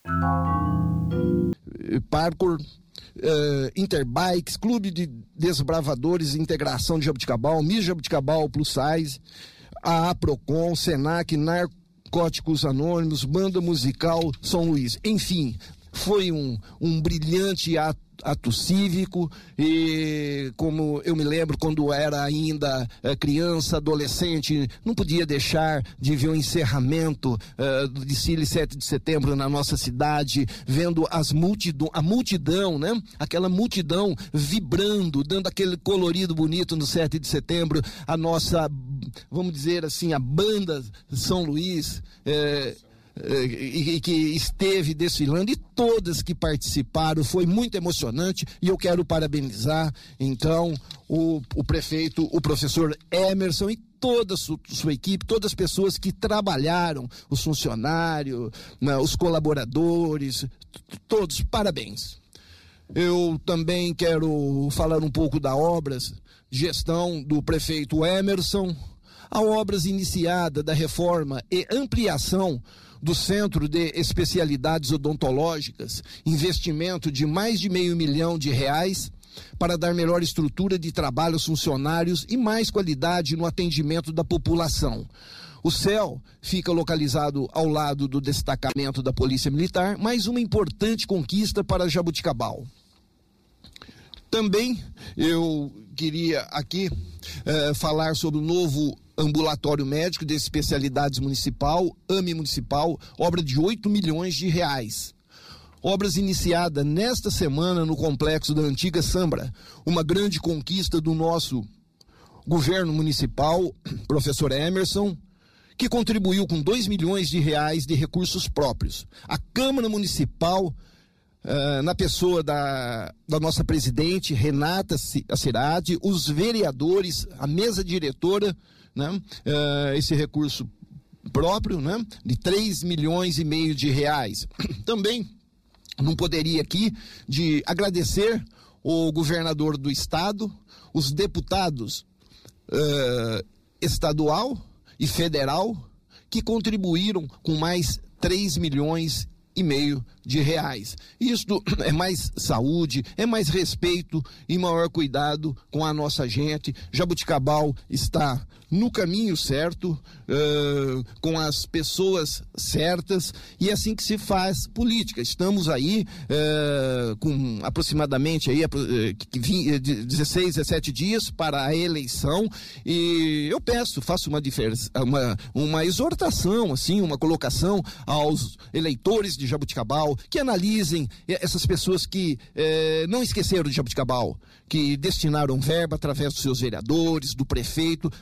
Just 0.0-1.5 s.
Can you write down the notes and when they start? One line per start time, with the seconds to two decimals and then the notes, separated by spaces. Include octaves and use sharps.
0.05 F2 E3 C4 E6 F#6
0.22 C5 F5 G5 G#5 B5 C#6
0.45 D#2 A#2 G3 D4 G#5 C#6
0.65 E3
1.11 F#3 B3 D4 F4 B4